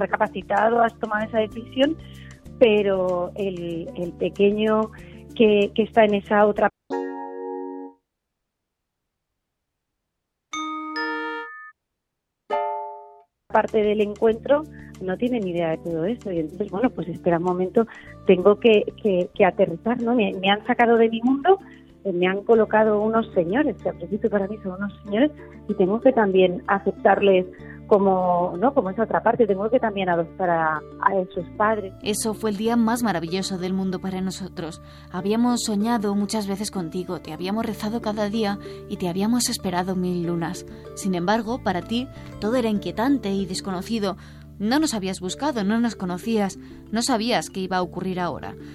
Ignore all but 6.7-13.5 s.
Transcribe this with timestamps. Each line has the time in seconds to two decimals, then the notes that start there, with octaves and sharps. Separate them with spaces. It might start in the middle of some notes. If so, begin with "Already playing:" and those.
6.90 C#4 F#4 A#4 G#5 A#5
10.53 D#4 D#6 C#7
10.96 A#4 A6
12.50 G#4 D5 F5 A5